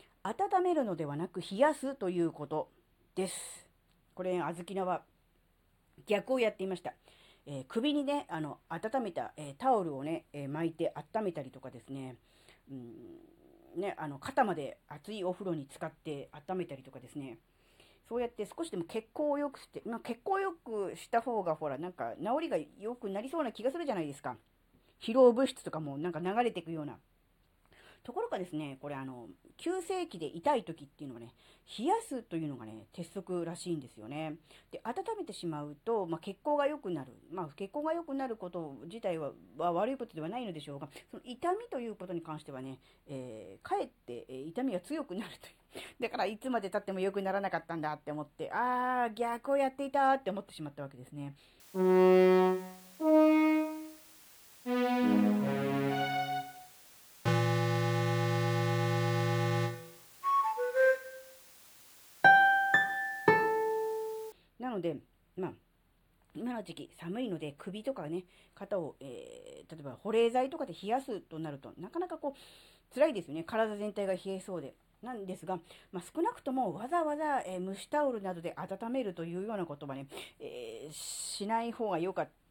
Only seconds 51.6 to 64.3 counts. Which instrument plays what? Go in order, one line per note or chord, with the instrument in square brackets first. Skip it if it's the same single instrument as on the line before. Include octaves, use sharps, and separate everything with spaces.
[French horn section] F#3
D#4
[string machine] B3
G#2
C#3
F#5
[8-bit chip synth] A#2 E3
[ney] C#6
A5
B4
C5
[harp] G5
A6
A4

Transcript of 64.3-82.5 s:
なので、まあ、今の時期寒いので首とかね、肩を、えー、例えば保冷剤とかで冷やすとなると、なかなかこう、辛いですよね。体全体が冷えそうで。なんですが、まあ、少なくともわざわざ、えー、蒸しタオルなどで温めるというようなことはね、えー、しない方が良かっ